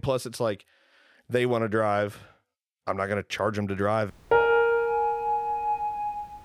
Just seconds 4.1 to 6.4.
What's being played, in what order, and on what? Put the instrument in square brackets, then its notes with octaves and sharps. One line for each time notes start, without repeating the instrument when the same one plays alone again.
[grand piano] A#4 [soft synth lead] G#5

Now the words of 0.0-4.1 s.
Plus, it's like they want to drive. I'm not going to charge them to drive